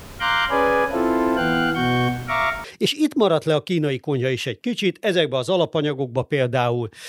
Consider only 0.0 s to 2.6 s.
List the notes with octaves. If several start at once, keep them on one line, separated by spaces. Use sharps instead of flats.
F5 A#5 C6 D6 F#6 G6
C#4 G#4 B4 D5 G#5
C4 E4 F4 A4
E3 B3 F5 G5 F#6
B2 F#4 C#6 G6
E5 F5 A#5 C#6 D6